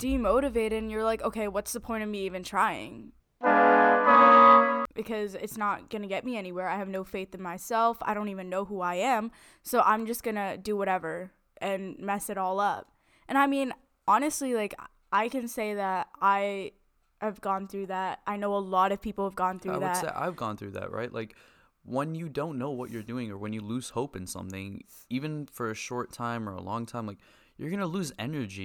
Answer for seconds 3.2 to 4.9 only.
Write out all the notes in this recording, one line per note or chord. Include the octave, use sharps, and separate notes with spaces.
G#3 B3 D4 B4 F5 G#5
A#3 C#4 C#5 B5 D#6